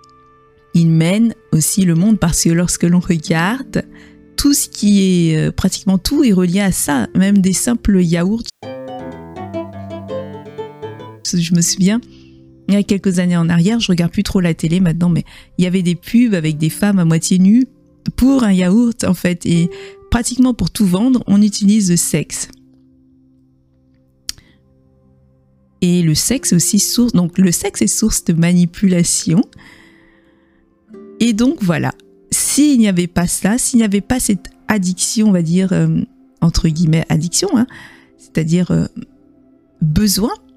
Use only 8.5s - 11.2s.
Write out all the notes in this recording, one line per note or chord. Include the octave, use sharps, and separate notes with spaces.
C3 G5
F#5
E2
G4
G2 F#4
E4
G2
E4
D3 C5
A4
D3
A4
A2 A4
B4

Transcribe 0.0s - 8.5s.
il mène aussi le monde parce que lorsque l'on regarde, tout ce qui est euh, pratiquement tout est relié à ça, même des simples yaourts.